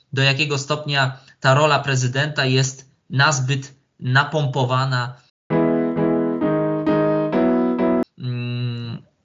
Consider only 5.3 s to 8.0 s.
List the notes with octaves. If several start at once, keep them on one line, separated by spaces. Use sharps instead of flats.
E3 G#3 B3 E4
E3 G#3 B3 E4
D#3 G#3 D#4
D#3 G#3 D#4
F#3 B3 E4
F#3 B3 E4